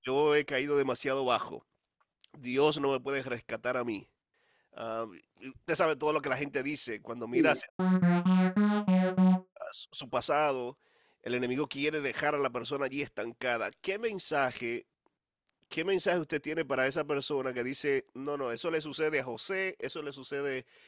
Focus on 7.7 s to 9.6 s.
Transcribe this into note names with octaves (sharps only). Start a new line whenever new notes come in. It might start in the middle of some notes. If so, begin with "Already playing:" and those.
F#3
F3
F#3
G#3
F#3
F#3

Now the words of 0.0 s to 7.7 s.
Yo he caído demasiado bajo. Dios no me puede rescatar a mí Ah, usted sabe todo lo que la gente dice cuando mira